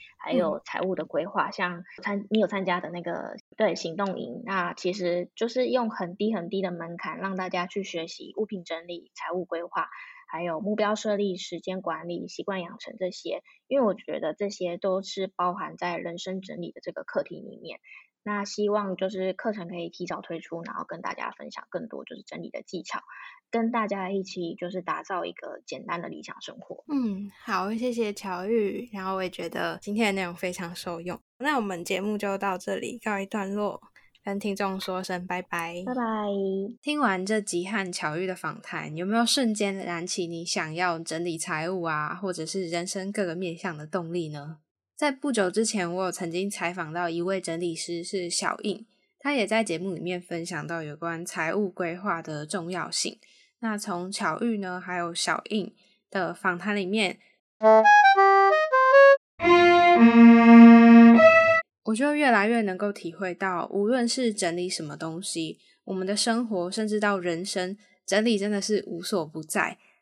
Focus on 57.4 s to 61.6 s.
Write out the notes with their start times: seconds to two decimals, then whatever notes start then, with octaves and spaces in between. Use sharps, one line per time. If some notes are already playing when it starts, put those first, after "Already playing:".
57.63 A3
57.84 G#5
58.04 G5
58.17 G4
58.51 D#5
58.72 C5
58.92 C#5
59.42 F4
59.98 A#3
61.18 E5